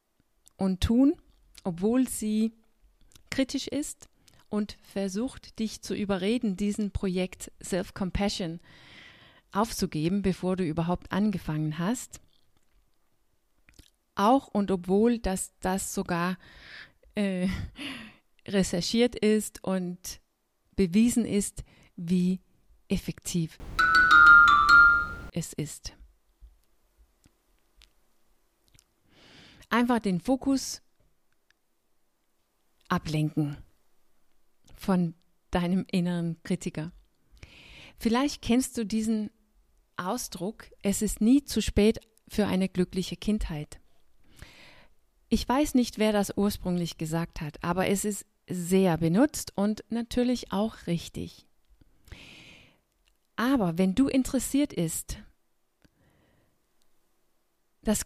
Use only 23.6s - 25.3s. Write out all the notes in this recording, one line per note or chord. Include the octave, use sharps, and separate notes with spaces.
E6 F#6
E6 F#6
D#6 F6
D#6 F6
D6 E6
D#6 F6